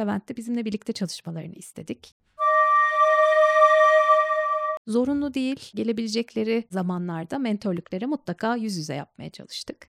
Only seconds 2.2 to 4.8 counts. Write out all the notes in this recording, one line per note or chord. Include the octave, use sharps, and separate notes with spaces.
D#5 D6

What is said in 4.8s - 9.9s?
Zorunlu değil, gelebilecekleri zamanlarda mentörlüklere mutlaka yüz yüze yapmaya çalıştık.